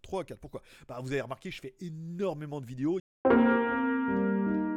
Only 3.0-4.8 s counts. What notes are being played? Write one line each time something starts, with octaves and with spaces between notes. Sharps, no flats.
C4
A#3 A#4
C4
G3
D#4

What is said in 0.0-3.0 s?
3 à 4. Pourquoi? Bah, Vous avez remarqué, je fais énormément de vidéos.